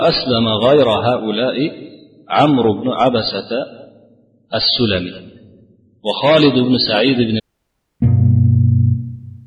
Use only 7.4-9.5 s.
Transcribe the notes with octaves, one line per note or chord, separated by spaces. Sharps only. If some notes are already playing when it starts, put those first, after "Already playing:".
G2 B2 A#3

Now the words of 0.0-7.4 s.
aslama g'ayra haulai amr ibn abasata as-sulami va xolid ibn said ibn